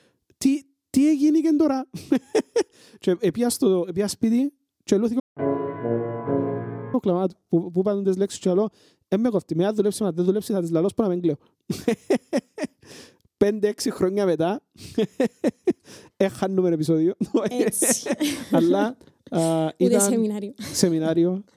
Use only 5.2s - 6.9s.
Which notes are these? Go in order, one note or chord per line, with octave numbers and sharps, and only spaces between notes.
A2 C#3 E3 A3 D4 F4
A#2
A#2 C#3 F3 A3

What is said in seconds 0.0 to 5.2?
τι, τι έγινε και τώρα. και επία στο επία σπίτι και λούθηκε